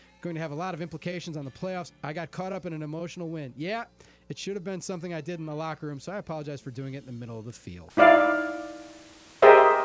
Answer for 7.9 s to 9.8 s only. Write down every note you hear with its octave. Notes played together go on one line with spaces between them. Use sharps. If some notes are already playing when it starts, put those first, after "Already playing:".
D#4 E4 D5 F5
G4 G#4 A#4 C5 D#5 E5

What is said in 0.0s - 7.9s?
going to have a lot of implications on the playoffs. I got caught up in an emotional win. Yeah, it should have been something I did in the locker room, so I apologize for doing it in the middle of the field.